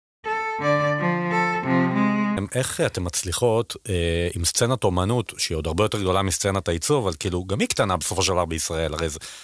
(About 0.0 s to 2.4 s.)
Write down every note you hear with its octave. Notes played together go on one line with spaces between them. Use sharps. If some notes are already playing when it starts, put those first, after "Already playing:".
A4
D3 D5
F3
A4
C3 F3
G#3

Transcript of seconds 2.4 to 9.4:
איך אתן מצליחות אה, עם סצנת אומנות, שהיא עוד הרבה יותר גדולה מסצנת העיצוב, אבל כאילו, גם היא קטנה בסופו של דבר בישראל, הרי זה,